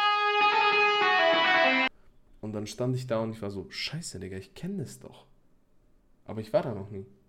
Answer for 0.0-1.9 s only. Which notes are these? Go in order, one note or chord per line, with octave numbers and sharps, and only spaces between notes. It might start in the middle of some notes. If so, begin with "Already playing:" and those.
Already playing: G#4
G#4
A4
G#4
G#4
F#4
E4
E4
F#4
E4
C4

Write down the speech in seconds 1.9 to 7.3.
Und dann stand ich da und ich war so, scheiße, Digga, ich kenne das doch. Aber ich war da noch nie.